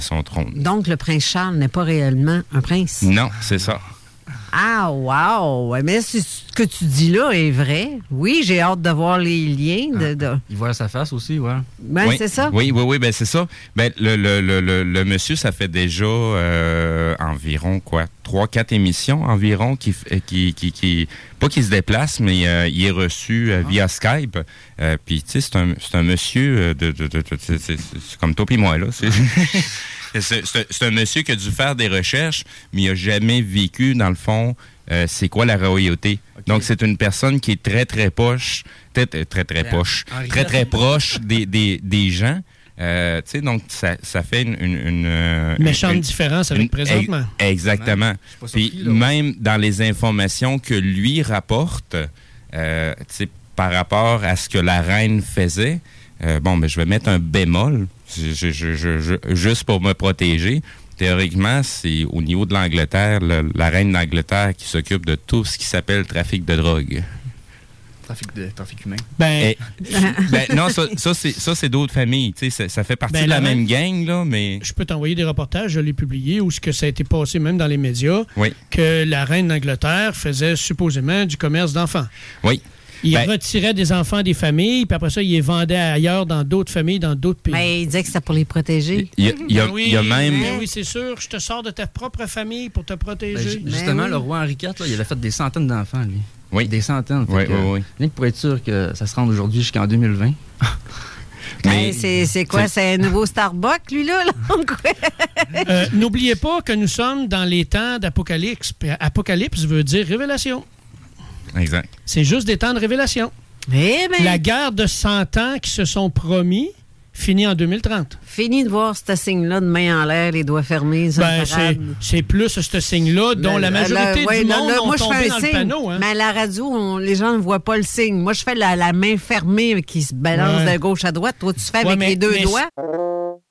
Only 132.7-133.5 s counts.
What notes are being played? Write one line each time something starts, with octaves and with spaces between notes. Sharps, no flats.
C#3
E3
D#3
E3
F3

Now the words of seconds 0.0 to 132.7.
son trône. donc le prince Charles n'est pas réellement un prince? Non, c'est ça. Ah, wow! Ouais, Mais si ce que tu dis là est vrai. Oui, j'ai hâte de voir les liens. De, de- Il voit sa face aussi, ouais. Ben, oui, c'est ça. Oui, oui, oui, ben c'est ça. Ben, le, le, le, le, le monsieur, ça fait déjà euh, environ quoi, trois, quatre émissions environ qui, f- qui, qui, qui pas qu'il se déplace, mais euh, il est reçu euh, via Skype. Euh, Puis tu sais, c'est un, c'est un monsieur euh, de, de, de, de- c'est- comme toi et moi là. C'est c'est- c'est- c'est un monsieur qui a dû faire des recherches, mais il a jamais vécu dans le fond. Euh, c'est quoi la royauté? Donc, c'est une personne qui est très, très poche, très, très, très, très Ben, poche, Henri très, très proche des, des, des gens. Euh, tu sais, donc, ça, ça fait une... une, une, euh, Méchante une- différence avec une- présentement. ex- Exactement. Surpris, Puis là. même dans les informations que lui rapporte, euh, tu sais, par rapport à ce que la reine faisait, euh, bon, mais je vais mettre un bémol, je- je- je- je- je- juste pour me protéger. Théoriquement, c'est au niveau de l'Angleterre, le- la reine d'Angleterre qui s'occupe de tout ce qui s'appelle trafic de drogue. Trafic, de, trafic humain. Ben, ben non, ça, ça, c'est, ça, c'est d'autres familles. Tu sais, ça, ça fait partie Ben, de la la même même- gang, là, mais. Je peux t'envoyer des reportages, je l'ai publié, où ce que ça a été passé même dans les médias, Oui. que la reine d'Angleterre faisait supposément du commerce d'enfants. Oui. Il Ben- retirait des enfants des familles, puis après ça, il les vendait ailleurs dans d'autres familles, dans d'autres pays. Mais il disait que c'était pour les protéger. Il y a, il y a- Ben oui, il y a même. ben oui, c'est sûr, je te sors de ta propre famille pour te Ben, protéger. ju- justement, le roi Henri IV, là, il avait fait des centaines d'enfants, lui. Oui. Des centaines. Oui, que, oui, oui. Rien que pour être sûr que ça se rende aujourd'hui jusqu'en 2020. Hey, c'est quoi? C'est un nouveau Starbucks, lui, là? là? Euh, N'oubliez pas que nous sommes dans les temps d'Apocalypse. Puis Apocalypse veut dire révélation. Exact. C'est juste des temps de révélation. Eh ben, La guerre de 100 ans qui se sont promis finit en 2030. Fini de voir ce signe-là de main en l'air, les doigts fermés. Ben, c'est plus ce signe-là dont la majorité ouais, du monde là, moi, je tombé fais dans un le signe, panneau. hein. Mais à la radio, on- les gens ne voient pas le signe. Moi, je fais la, la main fermée qui se balance Ouais. de gauche à droite. Toi, tu fais Ouais, avec mais, les deux mais- doigts.